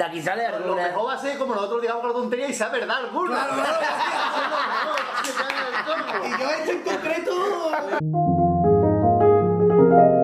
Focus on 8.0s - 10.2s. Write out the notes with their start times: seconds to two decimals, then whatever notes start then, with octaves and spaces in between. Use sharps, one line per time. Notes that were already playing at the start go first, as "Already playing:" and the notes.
Already playing: D#3
8.13 F4
8.26 F2
8.38 F4
8.63 G#2 G#4
8.83 D#4
9.02 A#3 F4
9.20 G#4
9.41 F3
9.59 G#4
9.70 G#4
9.78 C3 A#4
9.91 F5
9.98 D#5